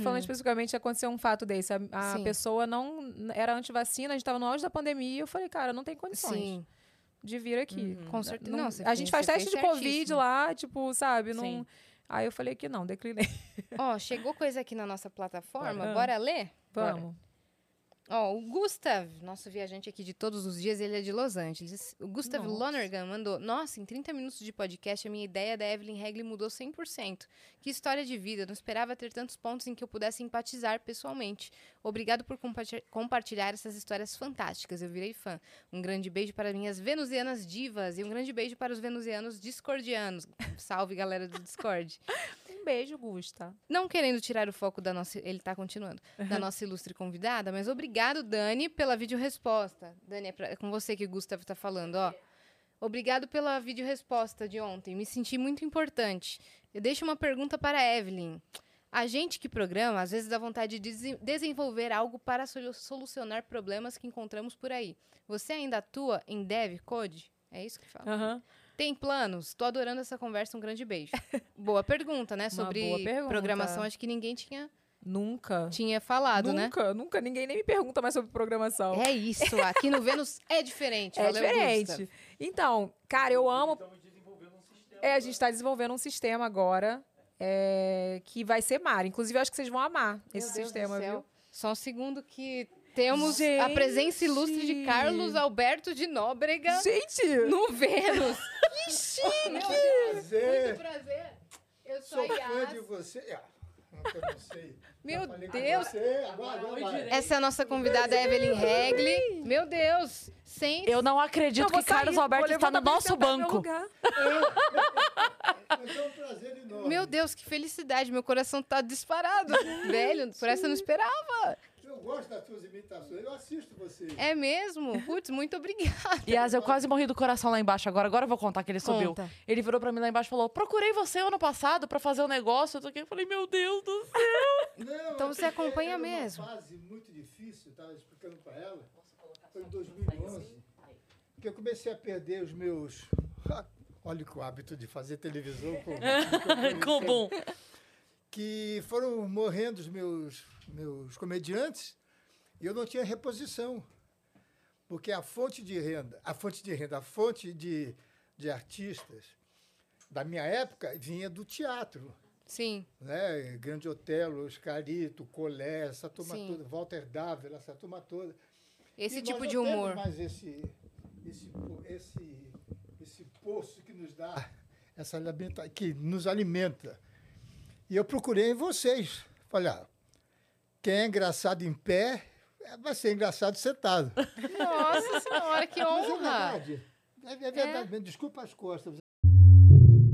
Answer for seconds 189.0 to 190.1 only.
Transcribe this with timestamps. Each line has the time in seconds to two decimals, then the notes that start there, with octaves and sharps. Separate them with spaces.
189.24 F#2
189.69 C#3
189.78 B2
189.86 A#2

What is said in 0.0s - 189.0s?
falando especificamente, aconteceu um fato desse. A, a pessoa não era antivacina, a gente tava no auge da pandemia, e eu falei, cara, não tem condições Sim, de vir aqui. com certeza. Não- Não, a fez- gente faz teste de Covid certíssimo. lá, tipo, sabe? Não... Sim. Aí eu falei que não, declinei. Ó, chegou coisa aqui na nossa plataforma. Ah. Bora ler? Vamos. Ó, o Gustav, nosso viajante aqui de todos os dias, ele é de Los Angeles. O Gustav Nossa. Lonergan mandou: Nossa, em 30 minutos de podcast, a minha ideia da Evelyn Regli mudou 100%. Que história de vida, não esperava ter tantos pontos em que eu pudesse empatizar pessoalmente. Obrigado por comparti- compartilhar essas histórias fantásticas, eu virei fã. Um grande beijo para minhas venusianas divas e um grande beijo para os venusianos discordianos. Salve, galera do Discord. Beijo, Gusta. Não querendo tirar o foco da nossa. Ele tá continuando. Da nossa ilustre convidada, mas obrigado, Dani, pela videoresposta. Dani, é, pra- é com você que o Gustavo tá falando, ó. Obrigado pela videoresposta de ontem. Me senti muito importante. Eu deixo uma pergunta para a Evelyn. A gente que programa, às vezes dá vontade de desen- desenvolver algo para solu- solucionar problemas que encontramos por aí. Você ainda atua em Dev Code? É isso que fala? Aham. Tem planos? Tô adorando essa conversa. Um grande beijo. boa pergunta, né? Sobre pergunta. programação. Acho que ninguém tinha, Nunca. tinha falado, né? nunca, nunca. Ninguém nem me pergunta mais sobre programação. É isso. Aqui no Vênus é diferente. É Valeu, diferente. Gusta. Então, cara, eu amo. Estamos desenvolvendo um sistema. É, a gente está desenvolvendo um sistema agora é, que vai ser mar. Inclusive, eu acho que vocês vão amar Meu esse Deus sistema, viu? Só um segundo que temos a Gente! presença ilustre de Carlos Alberto de Nóbrega Gente! no Vênus. Que chique! Meu Deus. Prazer. Muito prazer. Eu sou Sou a fã de você. Ah, não. Meu Deus. Essa é a nossa convidada Evelyn Regli. Meu Deus. Sem Eu não acredito Eu vou que Carlos sair, Alberto está no nosso banco. é um. Meu Deus, que felicidade. Meu coração tá disparado. Velho, por essa eu não esperava. Eu gosto das suas imitações. Eu assisto você. É mesmo? Putz, muito obrigada. Yas, eu quase morri do coração lá embaixo agora. Agora eu vou contar que ele subiu. Conta. Ele virou pra mim lá embaixo e falou: Procurei você ano passado pra fazer o negócio. Eu, tô aqui. eu falei: Meu Deus do céu. Não, Então você acompanha era mesmo. uma fase muito difícil, estava explicando para ela. Foi em 2011 que eu comecei a perder os meus. Olha que o hábito de fazer televisão com, Com o boom. Que foram morrendo os meus, meus comediantes e eu não tinha reposição. Porque a fonte de renda, a fonte de renda, a fonte de, de artistas da minha época vinha do teatro. Sim. Né? Grande Otelo, Oscarito, Colé, essa turma Sim. toda, Walter Dávila, essa turma toda. Esse E tipo de humor. mais esse, esse, esse, esse poço que nos dá, essa alimenta, que nos alimenta. E eu procurei em vocês. Falei, ah, quem é engraçado em pé, é, vai ser engraçado sentado. Nossa senhora, que Mas é honra. verdade. É, é verdade. mesmo. Desculpa as costas.